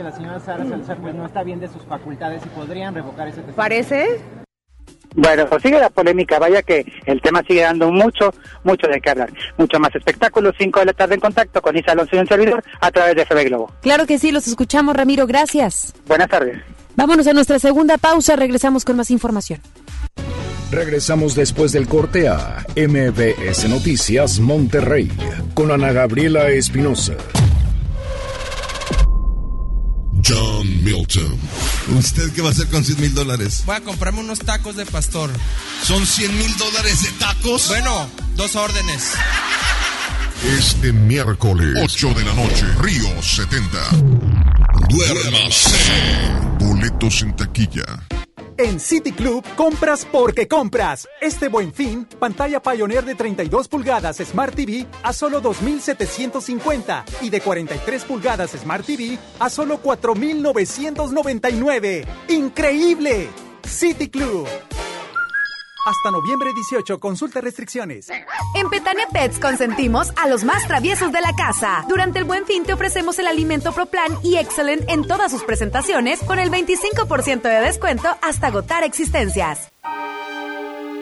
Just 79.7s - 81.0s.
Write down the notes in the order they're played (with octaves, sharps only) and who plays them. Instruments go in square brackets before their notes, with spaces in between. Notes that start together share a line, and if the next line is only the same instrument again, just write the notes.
[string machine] D4 G#4 [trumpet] G5 [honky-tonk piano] A#5 D#6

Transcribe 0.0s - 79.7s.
la señora Sara Salazar pues, no está bien de sus facultades y podrían revocar ese testamento. ¿Parece? Bueno, pues sigue la polémica, vaya que el tema sigue dando mucho, mucho de qué hablar. Mucho más espectáculos, 5 de la tarde en contacto con Isa Alonso y un servidor a través de FB Globo. Claro que sí, los escuchamos, Ramiro, gracias. Buenas tardes. Vámonos a nuestra segunda pausa, regresamos con más información. Regresamos después del corte a MBS Noticias Monterrey con Ana Gabriela Espinosa. John Milton. ¿Usted qué va a hacer con 100 mil dólares? Voy a comprarme unos tacos de pastor. ¿Son 100 mil dólares de tacos? Bueno, dos órdenes. Este miércoles, 8 de la noche, Río 70. Duérmase. Boletos en taquilla. En City Club, compras porque compras. Este buen fin, pantalla Pioneer de 32 pulgadas Smart TV a solo 2,750 y de 43 pulgadas Smart TV a solo 4,999. ¡Increíble! City Club. Hasta noviembre 18, consulta restricciones. En Petania Pets consentimos a los más traviesos de la casa. Durante el buen fin te ofrecemos el alimento ProPlan y Excellent en todas sus presentaciones con el 25% de descuento hasta agotar existencias.